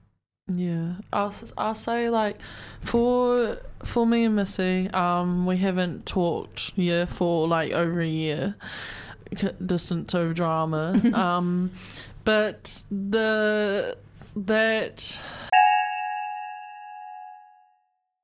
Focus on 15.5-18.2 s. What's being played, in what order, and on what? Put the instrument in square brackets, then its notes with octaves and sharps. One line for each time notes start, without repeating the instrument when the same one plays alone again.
[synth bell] F#5 G#5 G#6 A#6 E7 F7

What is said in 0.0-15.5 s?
yeah. I'll I'll say like for for me and Missy, um, we haven't talked yeah for like over a year c- distance over drama. um, but the that